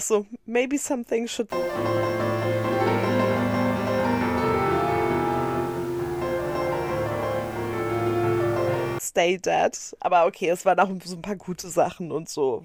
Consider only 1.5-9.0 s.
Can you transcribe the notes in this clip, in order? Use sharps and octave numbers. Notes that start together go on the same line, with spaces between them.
F3 C5
D5
A2
C5
A2
C5
A2 D5
F3 C5
A2 C5
G4
A4
G3 A#4
C5
G3
C5
E2
D5
E2 C5
D5
G3
C5
E2
A#4
F2 A4
A4
C3
G4
E3
F4
C3 A4
E3
C3
F3
F3
D2
F3 C5
D5
D3
C5
D2
A#4
A2 C5
D5
A2
C5
F3
F3 A#4
A4
A2
F4
F3
F4
C2 A4
D5
C2
C5
C2
A#4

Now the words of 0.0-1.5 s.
auch so, maybe something should